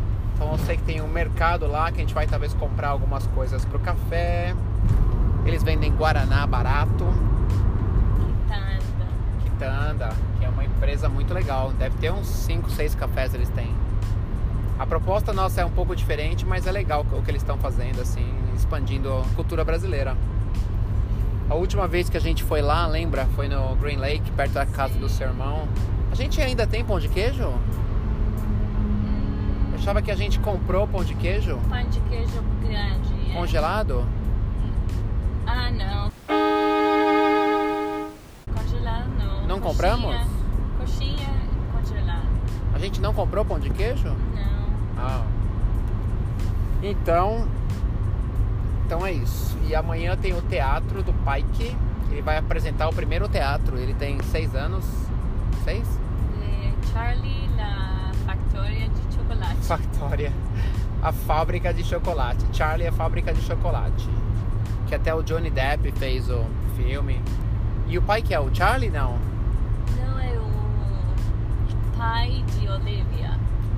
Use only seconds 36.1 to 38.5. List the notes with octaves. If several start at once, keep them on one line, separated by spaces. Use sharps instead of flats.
D#4 G#4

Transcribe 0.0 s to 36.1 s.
Então eu sei que tem um mercado lá que a gente vai talvez comprar algumas coisas pro café. Eles vendem Guaraná barato, Quitanda. Quitanda, que é uma empresa muito legal. Deve ter uns 5, 6 cafés eles têm. A proposta nossa é um pouco diferente, mas é legal o que eles estão fazendo, assim, expandindo a cultura brasileira. A última vez que a gente foi lá, lembra? Foi no Green Lake, perto da casa do seu irmão. A gente ainda tem pão de queijo? Achava que a gente comprou pão de queijo Pão de queijo grande. é. congelado. Ah, não.